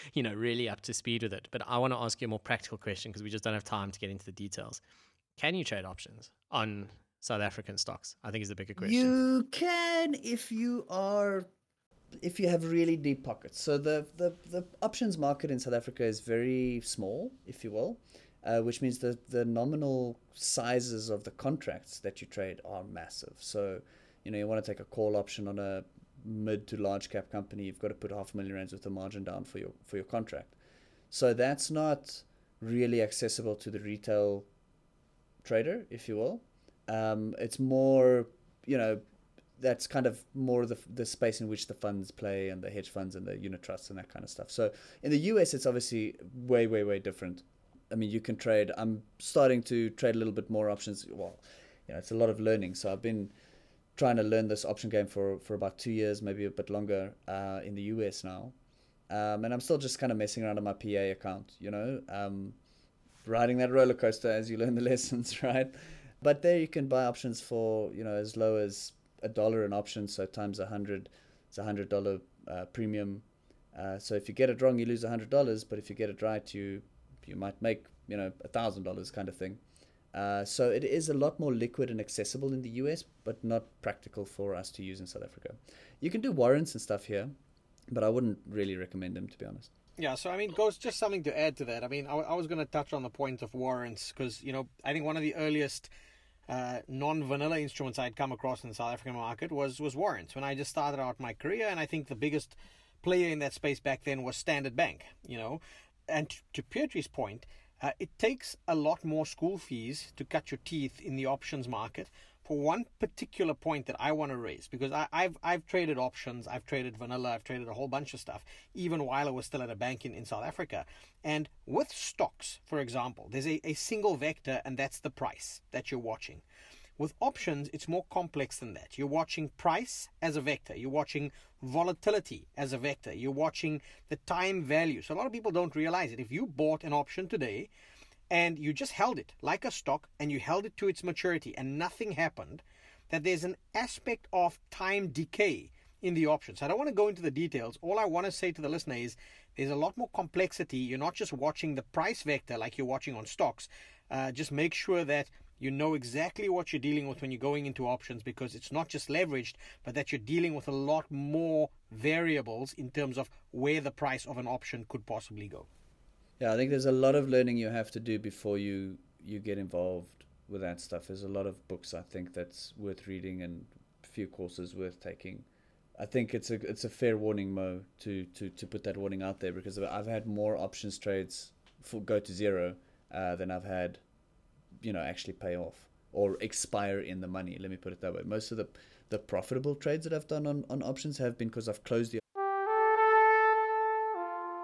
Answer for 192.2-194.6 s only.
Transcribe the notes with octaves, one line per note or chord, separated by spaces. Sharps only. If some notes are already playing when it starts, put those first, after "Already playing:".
G4
A4
A4
A4
F4